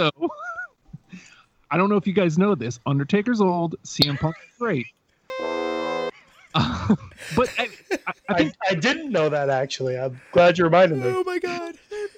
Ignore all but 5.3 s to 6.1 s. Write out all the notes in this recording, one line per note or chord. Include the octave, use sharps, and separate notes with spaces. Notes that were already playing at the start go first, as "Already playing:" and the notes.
Already playing: C5
E2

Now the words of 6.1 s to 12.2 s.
Uh, but I, I, I I, think I didn't know that actually. I'm glad you reminded me. Oh my god.